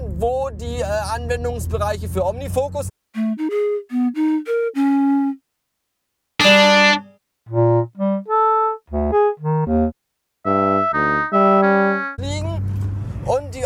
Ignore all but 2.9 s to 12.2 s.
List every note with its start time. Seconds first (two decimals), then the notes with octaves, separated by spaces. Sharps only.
3.15 A3
3.38 D#4
3.50 G#4
3.91 B3
4.15 D#4
4.47 A#4
4.75 C#4
6.41 G3 D4 G#4
7.49 A#2
7.97 G3
8.28 A4
8.90 D2
9.12 G#4
9.40 D#3
9.66 D#2
10.46 G2 E5
10.93 D2 D#4
11.33 G3 E5
11.62 C#4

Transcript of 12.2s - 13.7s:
liegen und die